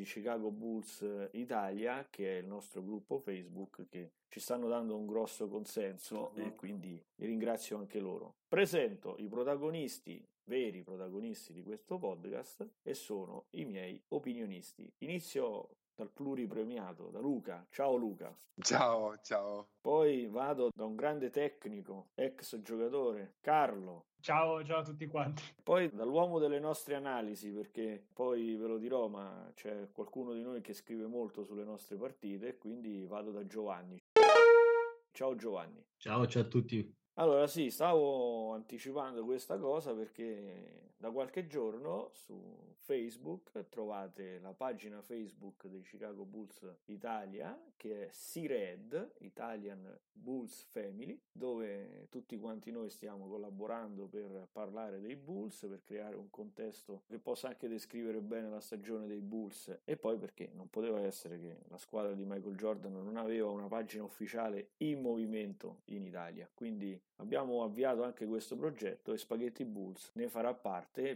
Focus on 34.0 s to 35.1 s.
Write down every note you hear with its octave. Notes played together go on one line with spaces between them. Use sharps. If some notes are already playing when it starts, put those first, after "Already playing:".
A4
G#5
D#5
A#4